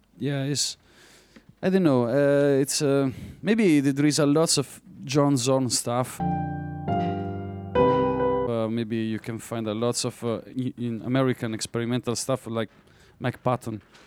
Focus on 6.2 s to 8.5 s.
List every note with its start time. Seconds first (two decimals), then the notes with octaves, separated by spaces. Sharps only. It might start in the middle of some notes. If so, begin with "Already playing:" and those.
Already playing: F2 D3 F3 G5
6.88 G2 F3 F5
7.75 C2 C3 D#3 B4
8.20 B4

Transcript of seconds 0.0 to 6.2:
yeah is. I don't know. Uh, it's uh, maybe there is a lots of John Zorn stuff.